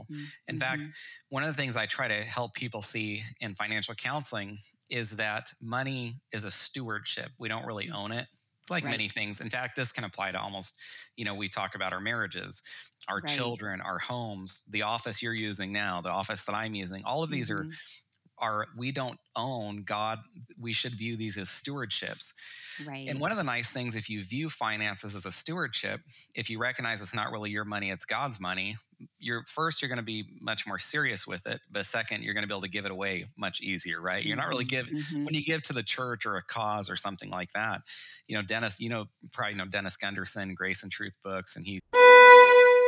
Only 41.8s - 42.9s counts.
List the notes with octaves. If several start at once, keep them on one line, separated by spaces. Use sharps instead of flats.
B4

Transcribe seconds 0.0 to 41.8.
Mm-hmm. In mm-hmm. fact, one of the things I try to help people see in financial counseling is that money is a stewardship. We don't really mm. own it. Like right. many things. In fact, this can apply to almost, you know, we talk about our marriages, our right. children, our homes, the office you're using now, the office that I'm using. All of these mm-hmm. are are we don't own God. We should view these as stewardships. Right. And one of the nice things, if you view finances as a stewardship, if you recognize it's not really your money, it's God's money, you're first, you're going to be much more serious with it. But second, you're going to be able to give it away much easier, right? You're not really mm-hmm. giving, mm-hmm. when you give to the church or a cause or something like that, you know, Dennis, you know, probably know Dennis Gundersen, Grace and Truth books, and he